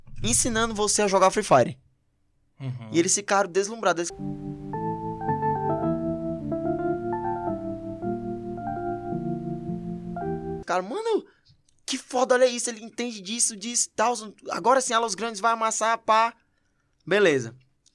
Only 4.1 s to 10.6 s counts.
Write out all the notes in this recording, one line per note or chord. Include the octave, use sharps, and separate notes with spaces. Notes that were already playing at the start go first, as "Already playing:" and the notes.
Already playing: G4 G5
D3 G3 D4
A2 E3 A3 E4 A4 A5
G5
G2 D3 A3 C4 A4 A5
A4 A5
G4 G5
E4 E5
F5
E2 E3 A#3 E4 E5
F2 D3 A3 D4
E4 E5
F4 F5
F4 F5
A#2 G3 A#3
A5
G5
F5
A2 G3 D4 E4 E5
A#2 G3 A#3 F4 F5
A#2 A3 D4 F5
G5
F4 F5
D3 F3 A#3 E4
A#2 F3 A3
F5
E2 E3 A#3 E4 G4 G5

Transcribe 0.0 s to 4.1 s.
ensinando você a jogar Free Fire. Uhum. E eles ficaram deslumbrados. Eles